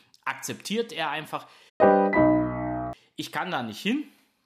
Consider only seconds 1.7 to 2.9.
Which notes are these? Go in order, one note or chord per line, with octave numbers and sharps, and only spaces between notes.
G3 D4 G4 B4 C5 D#5
B1 D#4 B5 B6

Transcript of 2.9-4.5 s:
ich kann da nicht hin,